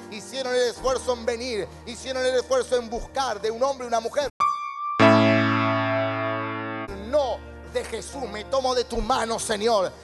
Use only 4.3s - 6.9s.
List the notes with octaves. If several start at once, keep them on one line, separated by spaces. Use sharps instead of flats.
C#6 D6
A2 C#4 A4 E5 B5